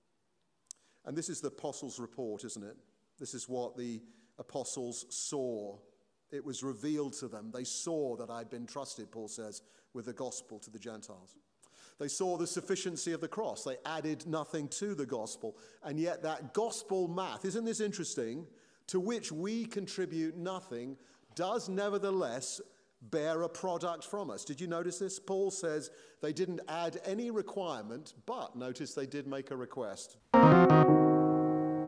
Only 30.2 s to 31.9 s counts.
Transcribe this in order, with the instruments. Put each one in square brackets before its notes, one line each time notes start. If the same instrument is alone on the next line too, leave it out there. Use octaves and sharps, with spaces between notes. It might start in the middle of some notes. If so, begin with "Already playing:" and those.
[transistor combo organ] A#3 [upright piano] C4
[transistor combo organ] D#3
[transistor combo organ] F3 [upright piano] F#4
[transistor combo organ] D#3 [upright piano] F#4
[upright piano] D#3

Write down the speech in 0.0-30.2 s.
And this is the apostles' report, isn't it? This is what the apostles saw. It was revealed to them. They saw that I'd been trusted, Paul says, with the gospel to the Gentiles. They saw the sufficiency of the cross. They added nothing to the gospel. And yet, that gospel math, isn't this interesting? To which we contribute nothing, does nevertheless bear a product from us. Did you notice this? Paul says they didn't add any requirement, but notice they did make a request.